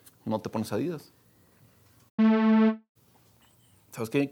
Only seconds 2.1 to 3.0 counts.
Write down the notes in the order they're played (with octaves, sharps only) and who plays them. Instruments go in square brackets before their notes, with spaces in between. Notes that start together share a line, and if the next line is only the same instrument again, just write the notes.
[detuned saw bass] A3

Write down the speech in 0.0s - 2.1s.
No te pones Adidas.